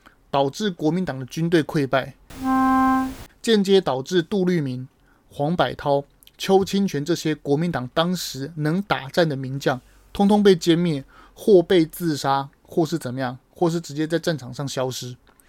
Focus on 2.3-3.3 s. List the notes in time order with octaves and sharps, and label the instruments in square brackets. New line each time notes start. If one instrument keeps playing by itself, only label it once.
[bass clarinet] C4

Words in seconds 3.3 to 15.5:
间接导致杜聿明、黄百韬、邱清泉这些国民党当时能打战的名将，通通被歼灭，或被自杀，或是怎么样，或是直接在战场上消失。